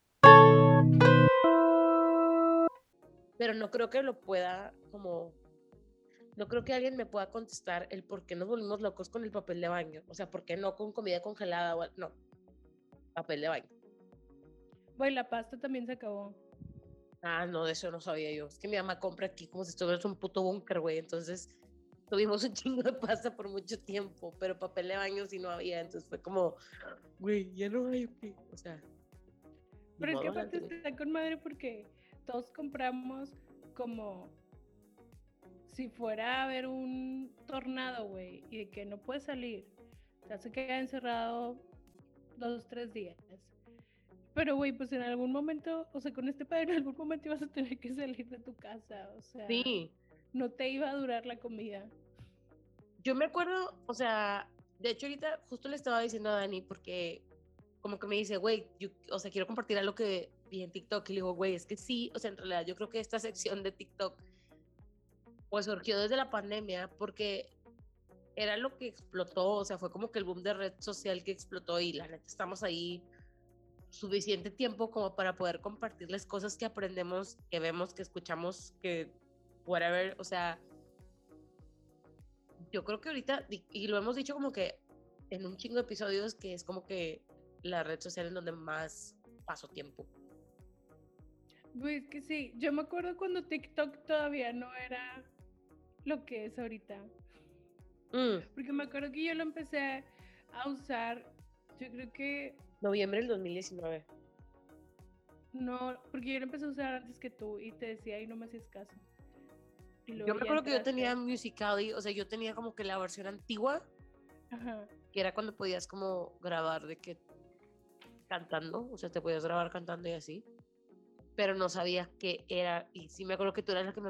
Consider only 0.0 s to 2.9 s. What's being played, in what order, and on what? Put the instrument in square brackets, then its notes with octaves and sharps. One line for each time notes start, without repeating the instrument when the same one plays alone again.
[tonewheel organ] B2 D#3 [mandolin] A4 C#5
[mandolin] B4 C5
[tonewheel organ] E4 E5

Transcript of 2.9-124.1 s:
pero no creo que lo pueda como, no creo que alguien me pueda contestar el por qué nos volvimos locos con el papel de baño. O sea, ¿por qué no con comida congelada o no? Papel de baño. Güey, la pasta también se acabó. Ah, no, de eso no sabía yo. Es que mi mamá compra aquí como si estuvieras un puto búnker, güey. Entonces tuvimos un chingo de pasta por mucho tiempo, pero papel de baño sí no había. Entonces fue como, güey, ya no hay, ok. O sea. Pero es que aparte tenía. está con madre porque todos compramos como si fuera a haber un tornado, güey, y de que no puedes salir. Te hace quedar encerrado dos, tres días. Pero, güey, pues en algún momento, o sea, con este padre en algún momento ibas a tener que salir de tu casa, o sea, Sí, no te iba a durar la comida. yo me acuerdo, o sea, de hecho ahorita justo le estaba diciendo a Dani porque como que me dice, güey, o sea, quiero compartir algo que vi en TikTok y le digo, güey, es que sí, o sea, en realidad yo creo que esta sección de TikTok pues surgió desde la pandemia porque era lo que explotó, o sea, fue como que el boom de red social que explotó y la neta estamos ahí suficiente tiempo como para poder compartirles cosas que aprendemos, que vemos, que escuchamos, que whatever, o sea, yo creo que ahorita, y- lo hemos dicho como que en un chingo de episodios, que es como que la red social en donde más paso tiempo. Güey, es que sí, yo me acuerdo cuando TikTok todavía no era lo que es ahorita. Mm, Porque me acuerdo que yo lo empecé a usar, yo creo que noviembre del 2019. no, porque yo lo empecé a usar antes que tú y te decía y no me hacías caso. Yo me acuerdo que yo tenía Musical.ly, o sea, yo tenía como que la versión antigua, Ajá. que era cuando podías como grabar de que cantando, o sea, te podías grabar cantando y así, pero no sabía qué era, y sí me acuerdo que tú eras la que me